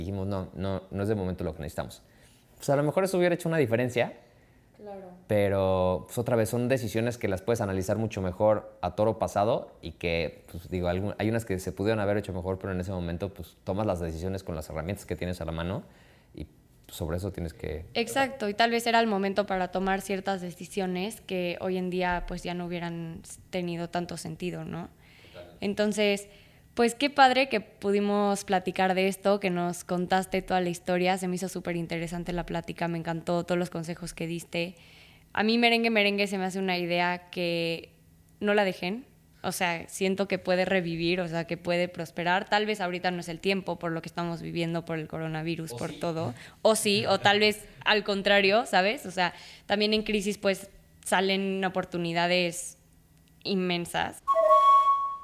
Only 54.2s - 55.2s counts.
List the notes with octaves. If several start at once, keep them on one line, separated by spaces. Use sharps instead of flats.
C#6
E5
D#5
C#6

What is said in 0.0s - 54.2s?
dijimos, no, no, no es de momento lo que necesitamos. Pues a lo mejor eso hubiera hecho una diferencia, claro. pero pues otra vez son decisiones que las puedes analizar mucho mejor a toro pasado y que, pues digo, hay unas que se pudieron haber hecho mejor, pero en ese momento pues tomas las decisiones con las herramientas que tienes a la mano y sobre eso tienes que... Exacto, y tal vez era el momento para tomar ciertas decisiones que hoy en día pues ya no hubieran tenido tanto sentido, ¿no? Entonces pues qué padre que pudimos platicar de esto, que nos contaste toda la historia, se me hizo súper interesante la plática, me encantó todos los consejos que diste. A mí merengue merengue se me hace una idea que no la dejen, o sea, siento que puede revivir, o sea, que puede prosperar. Tal vez ahorita no es el tiempo por lo que estamos viviendo, por el coronavirus, por todo. O sí, o tal vez al contrario, ¿sabes? O sea, también en crisis pues salen oportunidades inmensas,